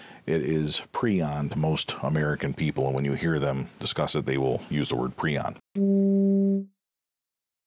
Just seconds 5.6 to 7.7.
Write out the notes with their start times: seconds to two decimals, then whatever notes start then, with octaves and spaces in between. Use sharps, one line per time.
5.76 G3